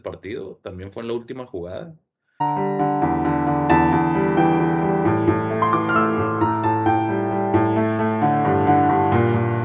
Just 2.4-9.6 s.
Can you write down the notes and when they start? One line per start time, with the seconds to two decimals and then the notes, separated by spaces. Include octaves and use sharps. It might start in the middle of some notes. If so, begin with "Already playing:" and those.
Already playing: D3 A#5
2.56 G3
2.79 D3
3.02 E2
3.25 D3
3.47 D3
3.70 E2 A5
3.92 E2
4.15 G3
4.37 E3 G5
4.60 E3
4.83 G3
5.05 A2
5.27 A2
5.50 A3
5.62 C6
5.73 E3 D6
5.89 F6
5.95 A3 E6
6.18 A2
6.41 A2 A#5
6.64 A2 A5
6.86 A2 G5
7.09 G3
7.31 G3
7.54 A2
7.76 A3
7.99 A3
8.22 D3
8.45 G2
8.67 D3
8.89 G2
9.12 A#2
9.34 A#2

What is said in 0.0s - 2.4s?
partido, también fue en la última jugada.